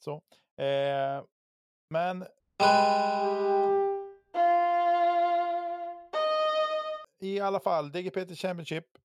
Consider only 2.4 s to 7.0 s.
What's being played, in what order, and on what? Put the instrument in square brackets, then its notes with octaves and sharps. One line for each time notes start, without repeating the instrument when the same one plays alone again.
[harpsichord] G3 G#3 B4
[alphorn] G4
[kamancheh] F4
D#5